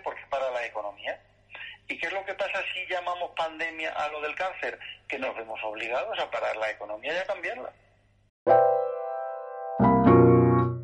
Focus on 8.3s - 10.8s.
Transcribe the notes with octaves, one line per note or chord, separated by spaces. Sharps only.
B4 C5 D5 E5 G5
C2 A#3 B5
F#2 B2 F4 A#4 C#6